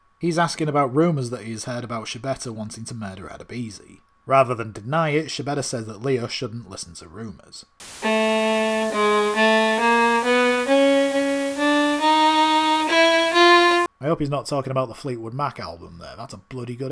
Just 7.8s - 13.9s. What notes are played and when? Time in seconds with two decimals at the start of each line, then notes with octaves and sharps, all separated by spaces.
8.03 A3
8.92 G#3
9.36 A3
9.80 A#3
10.24 B3
10.68 C#4
11.13 C#4
11.57 D4
12.00 D#4
12.89 E4
13.33 F4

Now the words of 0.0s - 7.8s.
He's asking about rumours that he's heard about Schibetta wanting to murder Adebisi. Rather than deny it, Schibetta says that Leo shouldn't listen to rumours.